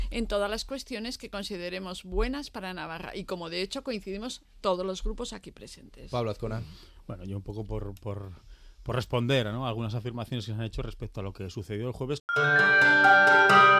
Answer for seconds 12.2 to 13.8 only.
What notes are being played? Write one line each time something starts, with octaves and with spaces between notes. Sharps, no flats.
F6
D3
G6
G3 A6
G6
D4
G4 F6
G3 F6
G3 D#6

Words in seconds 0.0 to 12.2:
en todas las cuestiones que consideremos buenas para Navarra y como de hecho coincidimos todos los grupos aquí presentes. Pablo Azcona. Bueno, yo un poco por, por, por responder ¿no? algunas afirmaciones que se han hecho respecto a lo que sucedió el jueves,